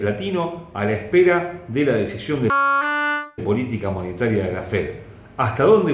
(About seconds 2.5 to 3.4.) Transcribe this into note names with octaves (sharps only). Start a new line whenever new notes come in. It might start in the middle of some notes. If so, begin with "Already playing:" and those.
Already playing: C#4
D4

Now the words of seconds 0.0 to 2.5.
platino a la espera de la decisión de